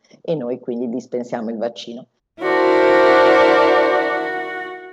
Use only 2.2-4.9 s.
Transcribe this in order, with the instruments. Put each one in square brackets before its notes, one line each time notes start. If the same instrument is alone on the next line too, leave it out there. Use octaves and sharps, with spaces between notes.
[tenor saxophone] D4 [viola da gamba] E4 A#4 [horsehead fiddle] F#4 [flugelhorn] C5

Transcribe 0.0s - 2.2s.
e noi quindi dispensiamo il vaccino.